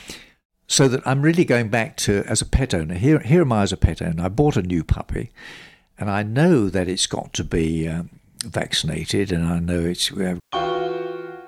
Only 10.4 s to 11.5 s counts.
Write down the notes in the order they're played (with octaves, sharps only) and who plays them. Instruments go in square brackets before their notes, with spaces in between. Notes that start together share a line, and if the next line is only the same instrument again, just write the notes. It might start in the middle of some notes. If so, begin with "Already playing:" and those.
[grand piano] E3 F4 F#4 G5 C#6 G7